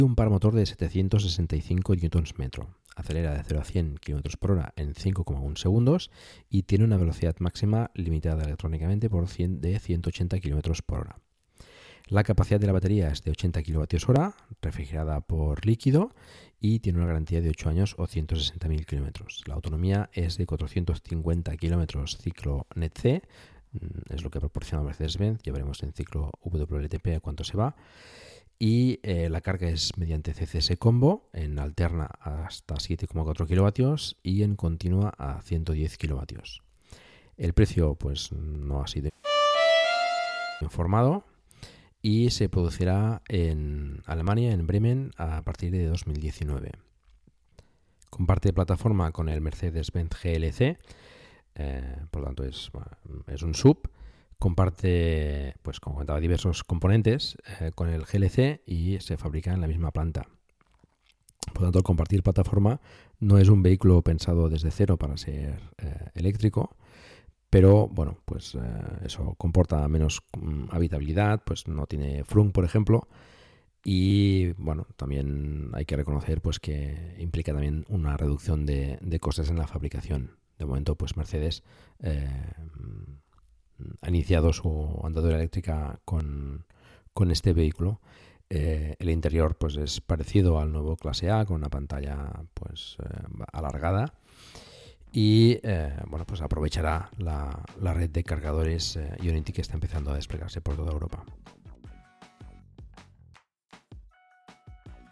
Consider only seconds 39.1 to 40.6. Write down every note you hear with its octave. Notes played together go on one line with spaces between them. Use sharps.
D5
E5
F5